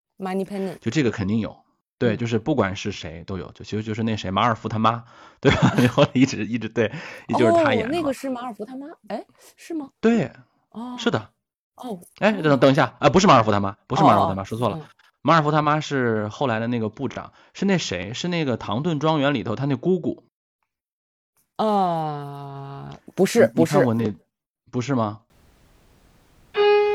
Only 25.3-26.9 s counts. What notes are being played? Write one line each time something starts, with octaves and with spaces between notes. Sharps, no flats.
G#4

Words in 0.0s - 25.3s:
，Money Penny，就这个肯定有。对，嗯就是不管是谁都有，就其实就是那谁马尔福他妈，对吧？然后一直一直对，就是他演哦。那个是马尔福他妈，哎，是吗？对，哦，是的。哦，哎，等等一下，啊，不是马尔福他妈，不是马尔福他妈，哦说错了。嗯马尔福他妈是后来的那个部长，是那谁？是那个唐顿庄园里头他那姑姑。啊，不是，不是，我那？不是吗？